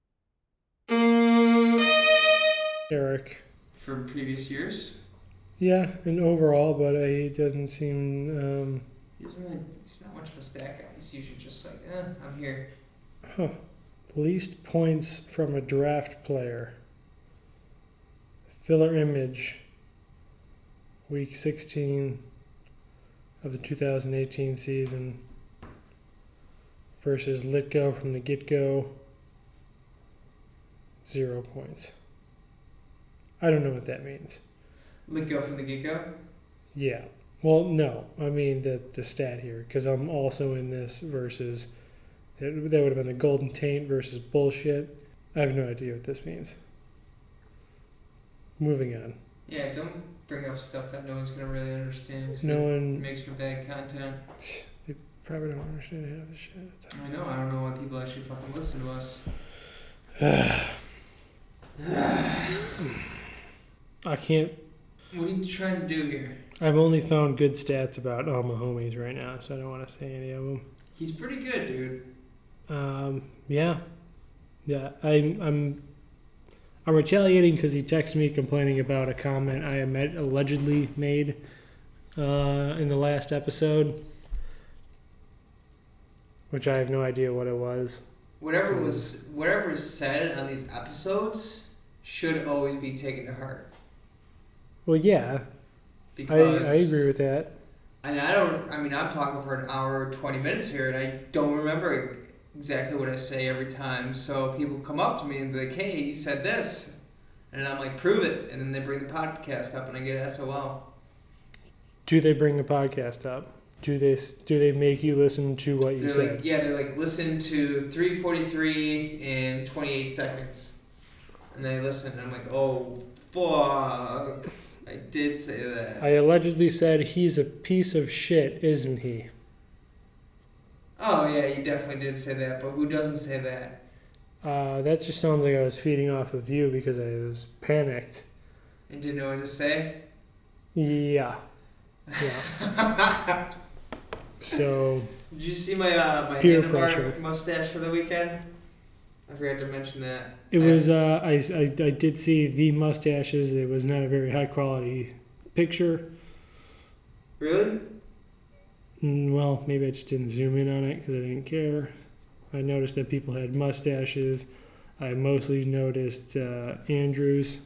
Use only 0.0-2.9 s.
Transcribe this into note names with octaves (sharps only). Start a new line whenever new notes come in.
A#3
D#5